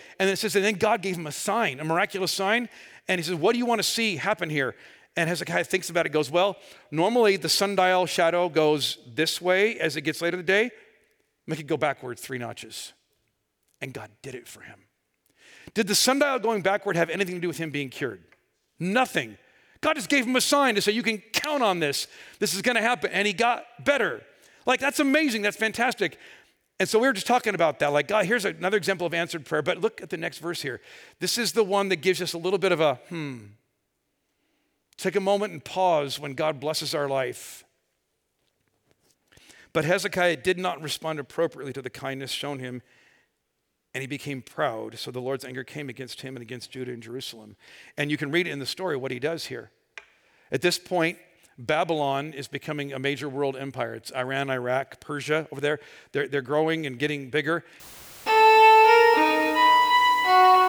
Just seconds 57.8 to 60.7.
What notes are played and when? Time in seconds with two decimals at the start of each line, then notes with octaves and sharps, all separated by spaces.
58.26 A4
58.86 A#4
59.15 D#4
59.55 B5
59.88 B5
60.26 F#4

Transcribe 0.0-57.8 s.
And it says, and then God gave him a sign, a miraculous sign. And he says, What do you want to see happen here? And Hezekiah thinks about it, goes, Well, normally the sundial shadow goes this way as it gets later in the day. Make it go backward three notches. And God did it for him. Did the sundial going backward have anything to do with him being cured? Nothing. God just gave him a sign to say, You can count on this. This is going to happen. And he got better. Like, that's amazing. That's fantastic. And so we were just talking about that. Like, God, here's another example of answered prayer. But look at the next verse here. This is the one that gives us a little bit of a hmm. Take a moment and pause when God blesses our life. But Hezekiah did not respond appropriately to the kindness shown him, and he became proud. So the Lord's anger came against him and against Judah and Jerusalem. And you can read it in the story what he does here. At this point, Babylon is becoming a major world empire. It's Iran, Iraq, Persia over there. They're, they're growing and getting bigger.